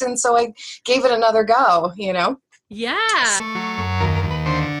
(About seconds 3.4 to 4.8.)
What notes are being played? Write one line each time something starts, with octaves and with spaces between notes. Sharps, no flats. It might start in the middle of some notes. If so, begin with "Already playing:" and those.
Already playing: A3
F#3
F#2
D#2 A#4
A#4
D#2
B4
D3 C5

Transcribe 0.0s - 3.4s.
And so I gave it another go, you know? Yeah.